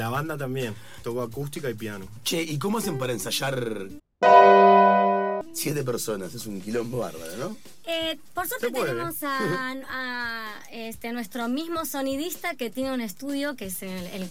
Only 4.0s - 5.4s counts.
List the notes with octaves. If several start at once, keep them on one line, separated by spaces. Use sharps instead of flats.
G3 B4 D#5 F5 F#5 B5